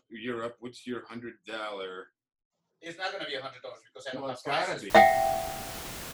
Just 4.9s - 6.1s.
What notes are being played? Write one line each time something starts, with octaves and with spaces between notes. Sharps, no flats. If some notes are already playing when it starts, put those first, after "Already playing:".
E5 F#5 G5